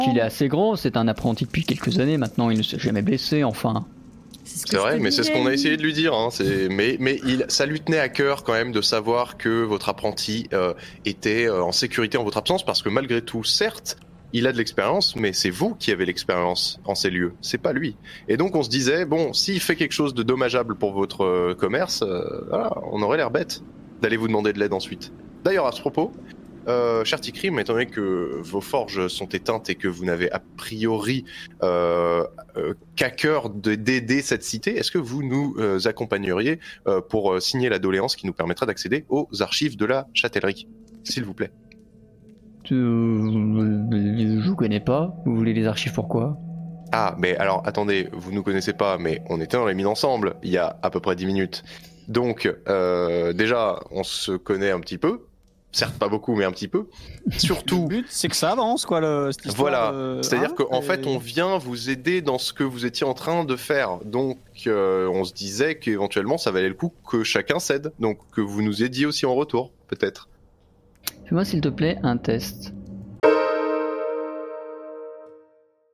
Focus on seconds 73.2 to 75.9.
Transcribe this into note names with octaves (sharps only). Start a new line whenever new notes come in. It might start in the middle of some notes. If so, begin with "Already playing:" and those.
D#4 A4 A#4 C5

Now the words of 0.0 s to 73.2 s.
savez qu'il est assez grand, c'est un apprenti depuis quelques années maintenant, il ne s'est jamais blessé, enfin. C'est vrai, mais c'est ce qu'on a essayé de lui dire. Hein. c'est- Mais, mais il, ça lui tenait à cœur quand même de savoir que votre apprenti euh, était euh, en sécurité en votre absence, parce que malgré tout, certes, il a de l'expérience, mais c'est vous qui avez l'expérience en ces lieux, c'est pas lui. Et donc on se disait, bon, s'il fait quelque chose de dommageable pour votre euh, commerce, euh, voilà, on aurait l'air bête d'aller vous demander de l'aide ensuite. D'ailleurs, à ce propos, euh, cher Tikrim, étant donné que vos forges sont éteintes et que vous n'avez a priori euh, euh, qu'à cœur de- d'aider cette cité, est-ce que vous nous euh, accompagneriez euh, pour euh, signer la doléance qui nous permettra d'accéder aux archives de la châtellerie S'il vous plaît? Je vous connais pas, vous voulez les archives pourquoi Ah, mais alors attendez, vous nous connaissez pas, mais on était dans les mines ensemble il y a à peu près 10 minutes. Donc, euh, déjà, on se connaît un petit peu. Certes, pas beaucoup, mais un petit peu. Le Surtout, but, c'est que ça avance, quoi. Le, cette histoire Voilà. de- C'est-à-dire hein, qu'en et- fait, on vient vous aider dans ce que vous étiez en train de faire. Donc, euh, on se disait qu'éventuellement, ça valait le coup que chacun cède. Donc, que vous nous aidiez aussi en retour, peut-être. Fais-moi s'il te plaît un test